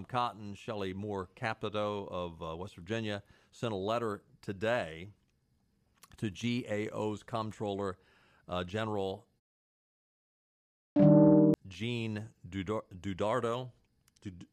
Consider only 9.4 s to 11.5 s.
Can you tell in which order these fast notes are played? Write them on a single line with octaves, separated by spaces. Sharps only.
D4 G3 D#3